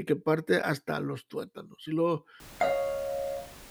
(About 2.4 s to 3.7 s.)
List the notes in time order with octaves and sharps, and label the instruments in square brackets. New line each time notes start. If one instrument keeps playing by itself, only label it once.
[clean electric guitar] C#5 D#5 F5